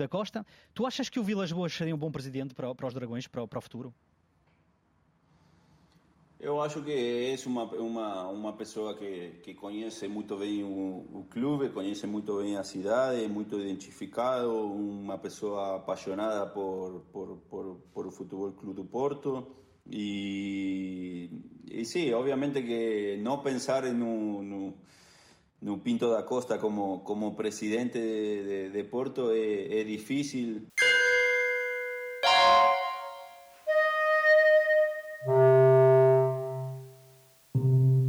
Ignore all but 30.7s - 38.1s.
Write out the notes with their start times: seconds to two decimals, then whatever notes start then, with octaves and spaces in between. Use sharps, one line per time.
30.78 B4 G6 G#6 C7
32.23 C#5 F5 F#5 A#5 C6
33.67 D#5
35.23 C3
37.55 C3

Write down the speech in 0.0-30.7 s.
da Costa. Tu achas que o Vilas Boas seria um bom presidente para, para os Dragões, para, para o futuro? Eu acho que é uma, uma, uma pessoa que, que conhece muito bem o, o clube, conhece muito bem a cidade, é muito identificado, uma pessoa apaixonada por, por, por, por o Futebol Clube do Porto. E, e sim, obviamente que não pensar no, no, no Pinto da Costa como, como presidente de, de, de Porto é, é difícil,